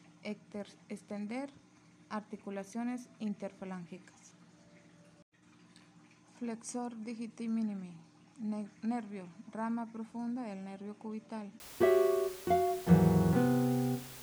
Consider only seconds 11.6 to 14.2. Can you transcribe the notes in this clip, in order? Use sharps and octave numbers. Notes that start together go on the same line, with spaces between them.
F#4 G4 C#5 E5
F#4 F5
D#2 G#2 E3 F#3
C3 B3